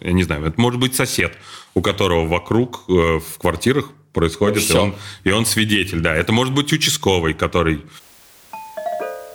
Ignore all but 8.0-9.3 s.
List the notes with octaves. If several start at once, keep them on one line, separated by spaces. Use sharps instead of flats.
A5
D#5
F5
D#5
F4 A4 C5 D5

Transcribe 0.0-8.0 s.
Я не знаю, это может быть сосед, у которого вокруг э, в квартирах происходит, и он, и он свидетель, да. Это может быть участковый, который